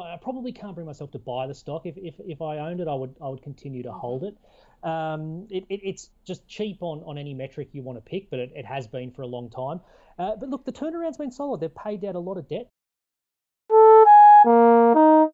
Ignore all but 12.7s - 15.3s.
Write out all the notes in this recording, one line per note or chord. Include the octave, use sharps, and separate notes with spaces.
A4
G#5
A#3
D#4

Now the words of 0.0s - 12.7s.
I probably can't bring myself to buy the stock. If, if, if I owned it, I would I would continue to mm-hmm. hold it. Um, it, it, it's just cheap on, on any metric you want to pick, but it, it has been for a long time. Uh, but look, the turnaround's been solid. They've paid out a lot of debt.